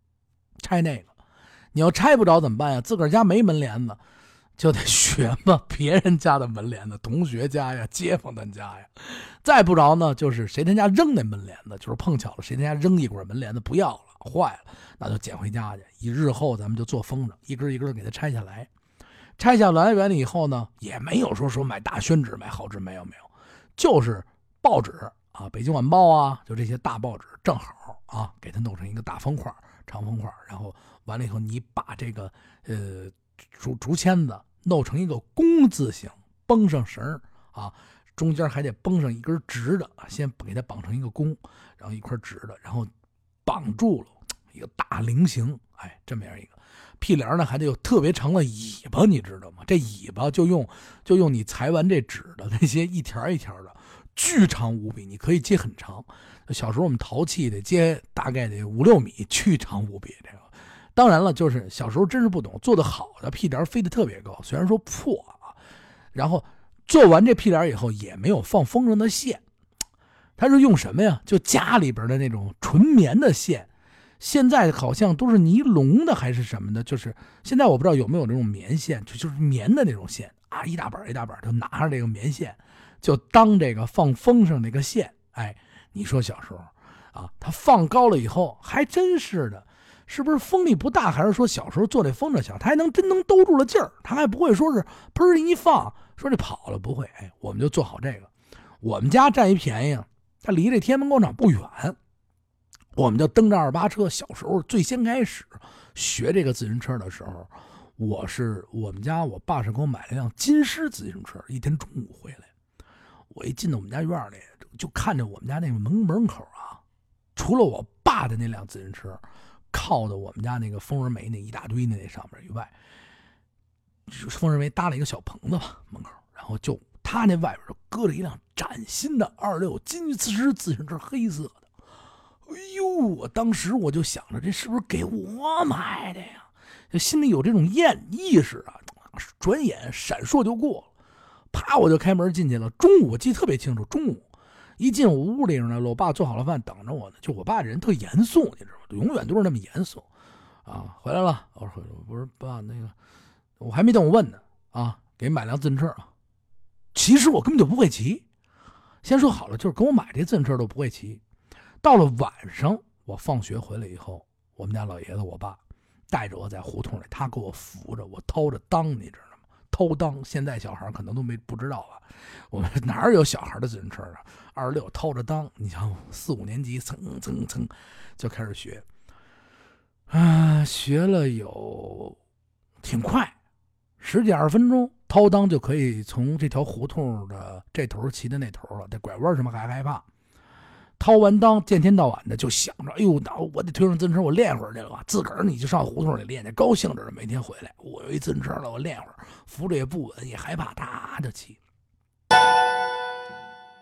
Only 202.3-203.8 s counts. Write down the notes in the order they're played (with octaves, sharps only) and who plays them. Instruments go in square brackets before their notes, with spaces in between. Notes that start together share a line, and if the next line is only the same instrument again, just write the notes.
[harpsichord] B4 [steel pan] F#5 A5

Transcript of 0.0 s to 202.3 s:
拆那个，你要拆不着怎么办呀？自个儿家没门帘子，就得学嘛，别人家的门帘子，同学家呀，街坊的家呀。再不着呢，就是谁他家扔那门帘子，就是碰巧了，谁他家扔一管门帘子不要了，坏了，那就捡回家去。以日后咱们就做风筝，一根一根给它拆下来。拆下来完了以后呢，也没有说说买大宣纸买好纸没有没有，就是报纸啊，《北京晚报》啊，就这些大报纸，正好啊，给它弄成一个大方块长方块然后完了以后，你把这个呃竹竹签子弄成一个弓字形，绷上绳啊，中间还得绷上一根直的，先给它绑成一个弓，然后一块直的，然后绑住了一个大菱形，哎，这么样一个。屁帘呢，还得有特别长的尾巴，你知道吗？这尾巴就用就用你裁完这纸的那些一条一条的，巨长无比，你可以接很长。小时候我们淘气得接大概得五六米，巨长无比。这个当然了，就是小时候真是不懂，做的好的屁帘飞得特别高，虽然说破啊。然后做完这屁帘以后，也没有放风筝的线，他是用什么呀？就家里边的那种纯棉的线。现在好像都是尼龙的还是什么的，就是现在我不知道有没有那种棉线，就就是棉的那种线啊，一大板一大板，就拿着这个棉线，就当这个放风筝那个线。哎，你说小时候啊，它放高了以后还真是的，是不是风力不大，还是说小时候坐这风筝小，他还能真能兜住了劲儿，他还不会说是砰一放，说这跑了不会。哎，我们就做好这个，我们家占一便宜，他离这天安门广场不远。我们就蹬着二八车，小时候最先开始学这个自行车的时候，我是我们家我爸是给我买了辆金狮自行车。一天中午回来，我一进到我们家院里，就看着我们家那个门门口啊，除了我爸的那辆自行车靠的我们家那个蜂人煤那一大堆的那上面以外，蜂人煤搭了一个小棚子吧门口，然后就他那外边就搁着一辆崭新的二六金狮自行车，黑色的。哎呦！我当时我就想着，这是不是给我买的呀？就心里有这种厌意识啊，转眼闪烁就过了。啪我就开门进去了。中午我记得特别清楚，中午一进我屋里呢，我爸做好了饭等着我呢。就我爸人特严肃，你知道吗？永远都是那么严肃啊。回来了，我说不是爸，那个我还没等我问呢啊，给买辆自行车啊。其实我根本就不会骑，先说好了，就是给我买这自行车都不会骑。到了晚上，我放学回来以后，我们家老爷子我爸带着我在胡同里，他给我扶着，我掏着裆，你知道吗掏裆，现在小孩可能都没不知道啊。我们哪有小孩的自行车啊？二十六掏着裆，你想四五年级，蹭蹭蹭就开始学，啊，学了有挺快，十几二十分钟。掏裆就可以从这条胡同的这头骑到那头了，这拐弯什么还害怕。掏完裆，见天到晚的就想着，哎呦，那我得推上自行车，我练会儿去了吧。自个儿你就上胡同里练去，高兴着呢。每天回来，我有一自行车了，我练会儿，扶着也不稳，也害怕，哒就骑。